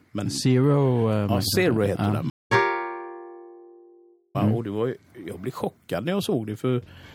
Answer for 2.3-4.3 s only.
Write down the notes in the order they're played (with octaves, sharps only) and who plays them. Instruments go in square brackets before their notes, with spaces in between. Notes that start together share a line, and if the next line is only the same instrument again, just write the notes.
[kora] F4 G4 A#4 C#5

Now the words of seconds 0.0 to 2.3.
Men, Zero? Uh, ja, Zero heter uh, den.